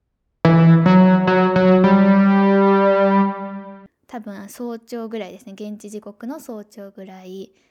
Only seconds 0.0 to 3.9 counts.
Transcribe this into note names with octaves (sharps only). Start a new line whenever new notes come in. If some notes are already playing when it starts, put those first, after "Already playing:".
E3
F#3
F#3
F#3
G3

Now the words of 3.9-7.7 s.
多分早朝ぐらいですね、現地時刻の早朝ぐらい。